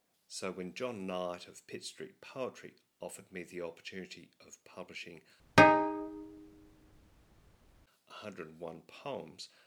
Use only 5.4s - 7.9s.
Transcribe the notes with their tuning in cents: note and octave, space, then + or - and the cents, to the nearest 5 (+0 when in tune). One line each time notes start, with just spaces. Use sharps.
D#4 +0 G#4 -35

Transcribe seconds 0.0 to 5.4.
So when John Knight of Pitt Street Poetry offered me the opportunity of publishing